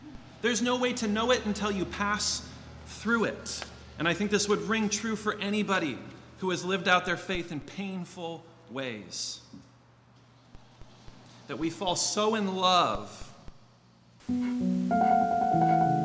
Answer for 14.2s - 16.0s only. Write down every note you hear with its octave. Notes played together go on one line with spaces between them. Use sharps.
B3
F#3
A3 F5
F#5
F5
A3 F#5
F5
F#5
E3 F5
F#5
F5
C#3 F#5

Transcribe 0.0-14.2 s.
There's no way to know it until you pass through it. And I think this would ring true for anybody who has lived out their faith in painful ways. That we fall so in love